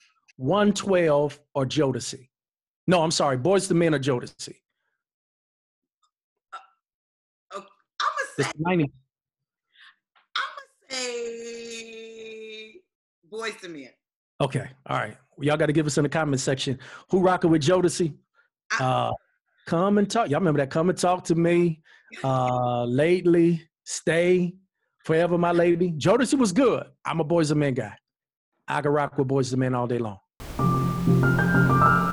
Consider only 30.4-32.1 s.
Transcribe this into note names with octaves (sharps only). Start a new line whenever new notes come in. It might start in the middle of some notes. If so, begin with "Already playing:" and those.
C3 F3 D6
C3 F3
F6
G6
C3 F3 F6
D6
E6
F6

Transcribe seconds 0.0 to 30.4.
112 or Jodeci? No, I'm sorry, Boyz II Men or Jodeci? I'm 90. I'm gonna say. Boyz II Men. Okay, all right. Well, y'all got to give us in the comment section who rocking with Jodeci. Uh, come and talk. Y'all remember that? Come and talk to me. Uh, lately, stay forever, my lady. Jodeci was good. I'm a Boyz II Men guy. I can rock with Boyz II Men all day long.